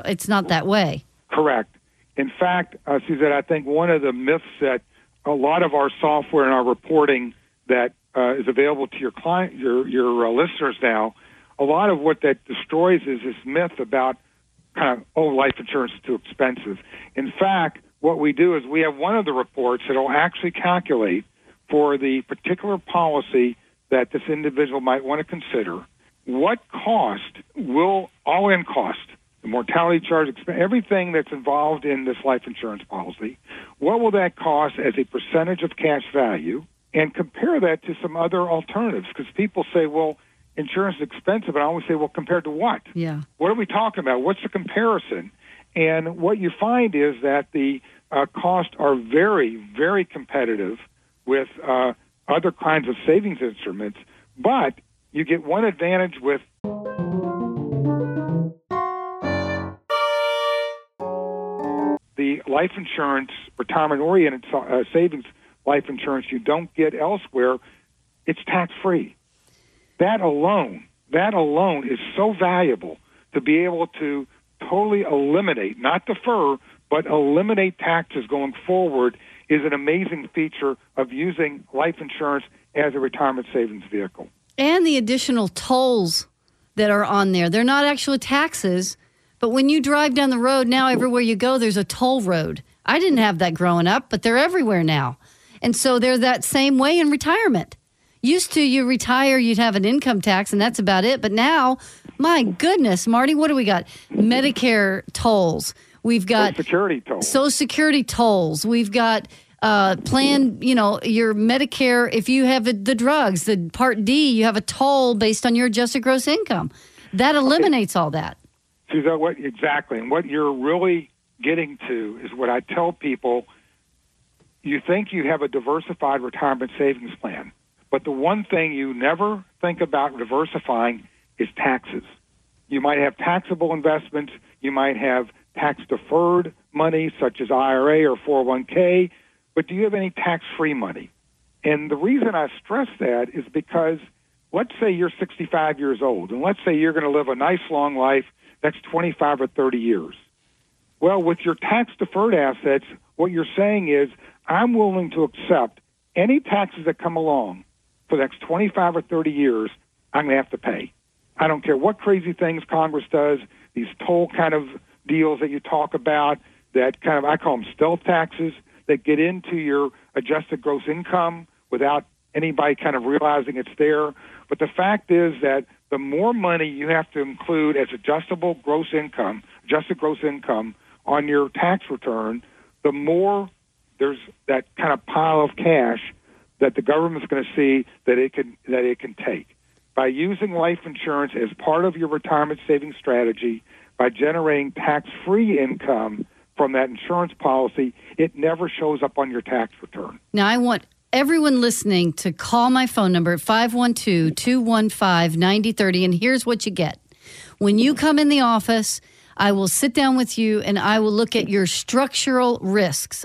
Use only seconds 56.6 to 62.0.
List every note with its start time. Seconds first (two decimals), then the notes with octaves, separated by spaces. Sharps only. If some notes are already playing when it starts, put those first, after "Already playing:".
56.64 G#3
56.85 C5
56.98 F3
57.12 F#3
57.23 F4
57.40 A#3
57.56 D3
57.72 C#3
57.85 D4
58.00 B4
58.16 D#4
58.28 E3
58.71 F#4 F5 C6
59.22 F#1 C#4 D5
59.91 A#4 D5
61.00 F#3 G#4
61.59 D3 D4
61.78 G3 D#4